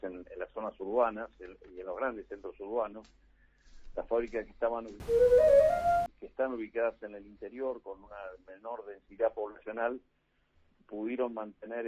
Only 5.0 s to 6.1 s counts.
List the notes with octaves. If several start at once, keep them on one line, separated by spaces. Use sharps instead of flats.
A#4
B4
B4
D#5
C#5
D#5
F5
F5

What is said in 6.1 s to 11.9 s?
que están ubicadas en el interior con una menor densidad poblacional pudieron mantener